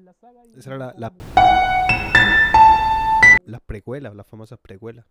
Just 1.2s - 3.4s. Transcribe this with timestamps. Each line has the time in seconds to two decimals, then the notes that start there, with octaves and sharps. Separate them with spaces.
1.37 F#5
1.89 E7
2.15 A6
2.54 A5
3.23 B6